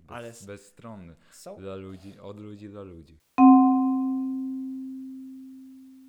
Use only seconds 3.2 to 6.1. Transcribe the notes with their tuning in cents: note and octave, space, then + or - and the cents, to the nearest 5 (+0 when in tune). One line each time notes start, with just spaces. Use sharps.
C4 +10 F#5 +0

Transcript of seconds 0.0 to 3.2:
Bez, ale s- bezstronny. Są, Dla ludzi, od ludzi dla ludzi.